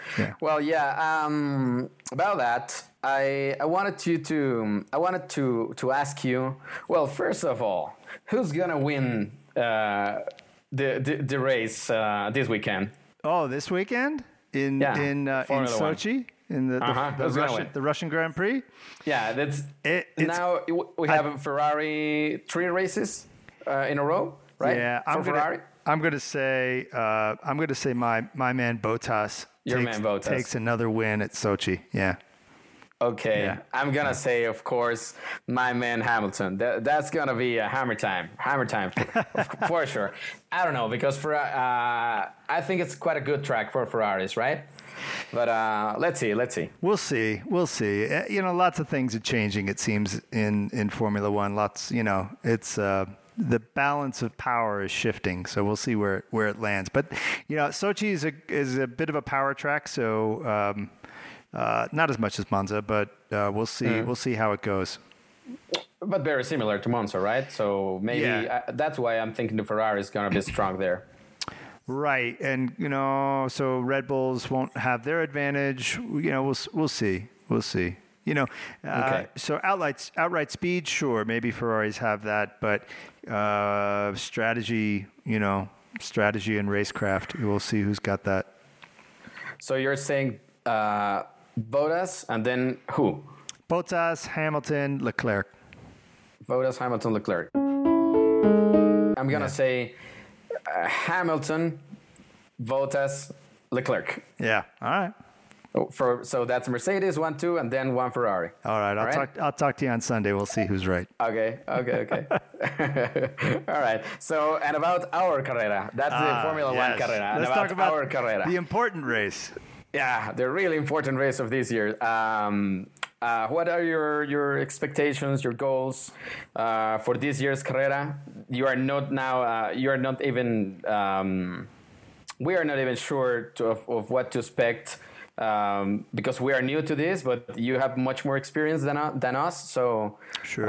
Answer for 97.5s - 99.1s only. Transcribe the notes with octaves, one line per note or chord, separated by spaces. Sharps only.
C#4
E4
A4
G#3
D#4